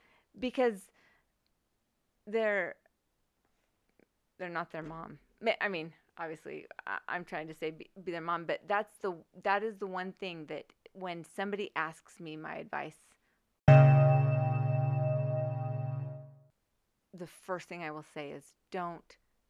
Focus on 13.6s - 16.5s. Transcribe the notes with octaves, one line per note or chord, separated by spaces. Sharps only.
A#2 C#3 D#5 G5 E7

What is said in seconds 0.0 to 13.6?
because they're they're not their mom. I mean, obviously, I, am trying to say be, be, their mom, but that's the that is the one thing that when somebody asks me my advice,